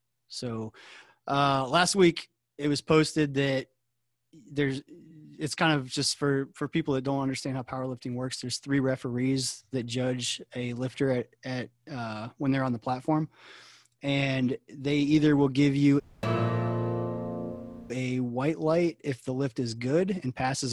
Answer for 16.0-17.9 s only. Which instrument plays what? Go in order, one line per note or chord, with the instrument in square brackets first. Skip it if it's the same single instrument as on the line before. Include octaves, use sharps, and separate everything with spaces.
[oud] F2 A#2 E4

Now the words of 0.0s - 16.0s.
So uh, last week it was posted that there's it's kind of just for for people that don't understand how powerlifting works there's three referees that judge a lifter at at uh, when they're on the platform and they either will give you